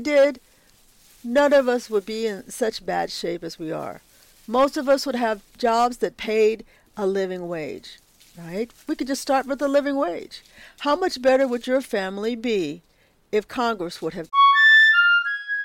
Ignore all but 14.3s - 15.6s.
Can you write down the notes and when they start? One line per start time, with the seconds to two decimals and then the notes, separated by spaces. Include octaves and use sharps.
14.33 C#6
14.54 A6
14.93 F6
15.25 G#6